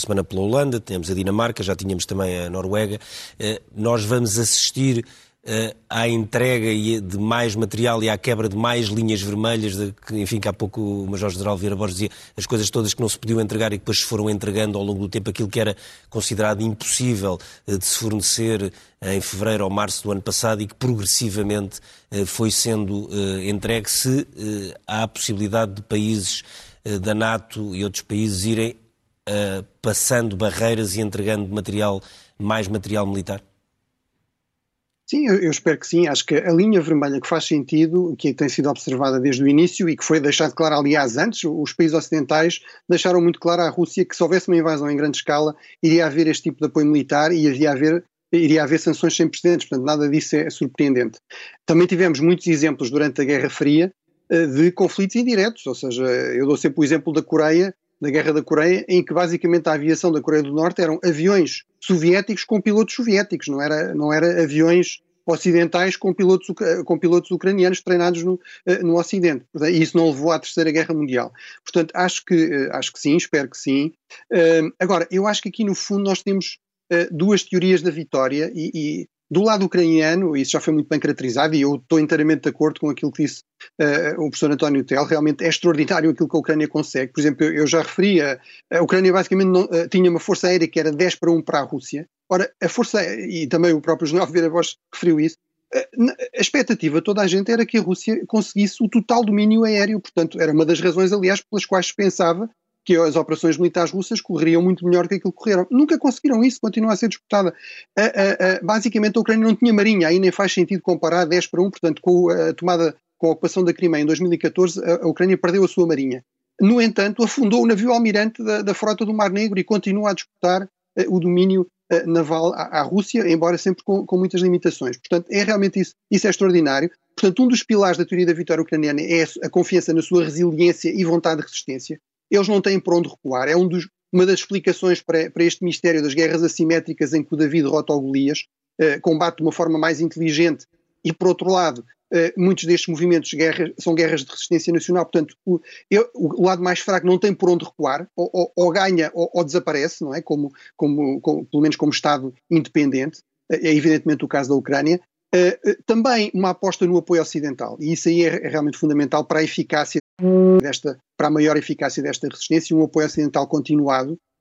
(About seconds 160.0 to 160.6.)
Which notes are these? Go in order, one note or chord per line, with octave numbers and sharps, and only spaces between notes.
F#3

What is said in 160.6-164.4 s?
desta, para a maior eficácia desta resistência, um apoio ocidental continuado.